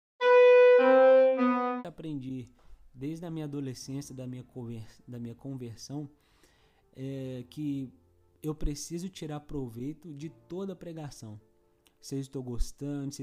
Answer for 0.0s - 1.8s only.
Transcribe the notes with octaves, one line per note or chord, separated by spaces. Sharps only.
B4
C4
B3